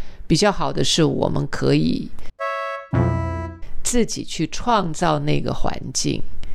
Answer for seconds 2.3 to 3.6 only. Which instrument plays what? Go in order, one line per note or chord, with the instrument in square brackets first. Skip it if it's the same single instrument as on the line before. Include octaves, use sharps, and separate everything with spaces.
[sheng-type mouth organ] C#5 E5
[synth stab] B1 F2 [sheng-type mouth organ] E4